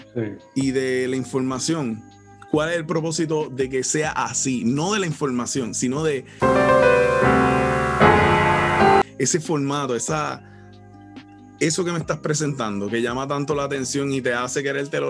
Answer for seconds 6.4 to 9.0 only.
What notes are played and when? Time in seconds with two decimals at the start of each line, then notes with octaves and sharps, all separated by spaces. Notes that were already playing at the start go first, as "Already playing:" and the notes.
6.42 D2 C3 G3 C5
6.56 D5
6.69 C5
6.83 B4
7.22 D2 C3 G3
8.00 G1 F2 D3 G#3 G#4
8.80 D3 G#3 G4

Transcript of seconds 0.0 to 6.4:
y de la información, cuál es el propósito de que sea así, no de la información, sino de